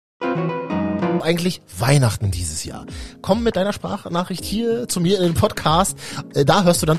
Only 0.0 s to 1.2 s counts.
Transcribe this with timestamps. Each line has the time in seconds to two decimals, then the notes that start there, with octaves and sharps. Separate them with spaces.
0.22 C4 F4 B4
0.35 E3 F#4 C#5
0.49 B4
0.70 F#2 G#3 D#4
1.02 F3 E4 F4 B4 D5 F5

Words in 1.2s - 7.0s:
eigentlich Weihnachten dieses Jahr? Komm mit deiner Sprachnachricht hier zu mir in den Podcast. Äh, da hörst du dann